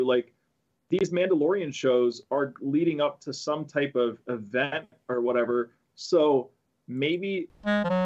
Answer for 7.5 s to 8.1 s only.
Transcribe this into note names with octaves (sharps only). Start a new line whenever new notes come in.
G#3
F3
F#3